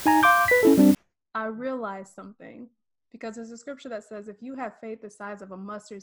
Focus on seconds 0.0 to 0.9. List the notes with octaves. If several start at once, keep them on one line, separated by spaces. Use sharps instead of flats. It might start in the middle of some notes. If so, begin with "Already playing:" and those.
D#4 G#5 A#5
F5 C6 D6 G6
B4 B6
C#4 E4 A4
G3 C4 D4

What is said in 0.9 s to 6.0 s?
i realized something because there's a scripture that says if you have faith the size of a mustard